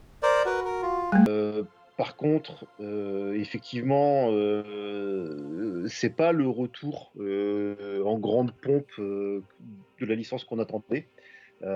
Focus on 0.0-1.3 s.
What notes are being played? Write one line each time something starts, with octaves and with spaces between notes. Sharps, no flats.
A#4 C5 D5
F#4 A#4 B4
A#4
F4
G3 A3 G#4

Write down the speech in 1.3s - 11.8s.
Par contre, euh, effectivement, euh, c'est pas le retour euh, en grande pompe euh, de la licence qu'on attendait.